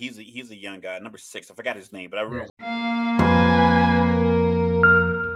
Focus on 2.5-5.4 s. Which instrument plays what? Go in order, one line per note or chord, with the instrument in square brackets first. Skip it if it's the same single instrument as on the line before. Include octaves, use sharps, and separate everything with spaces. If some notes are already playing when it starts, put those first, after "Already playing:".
[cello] A#3 [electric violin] F5
[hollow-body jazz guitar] F2 [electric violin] B4 G#5
[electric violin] A#4
[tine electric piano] F6